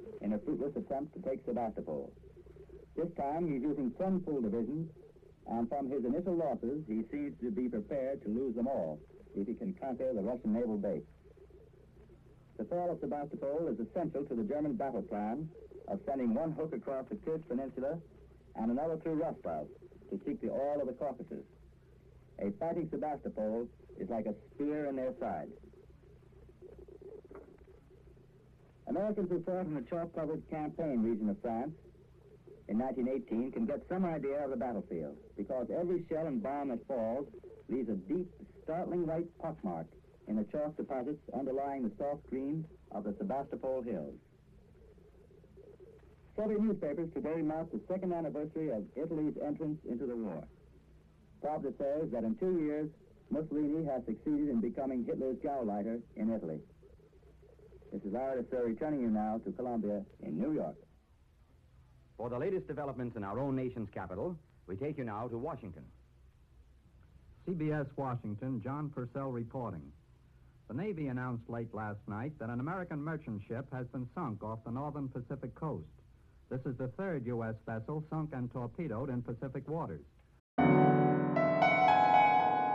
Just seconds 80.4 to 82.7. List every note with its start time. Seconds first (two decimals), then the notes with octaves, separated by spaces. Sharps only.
80.58 E2 D3 F#3 F#5
81.36 E5
81.62 F#5
81.88 G#5
82.14 F#5
82.40 G#5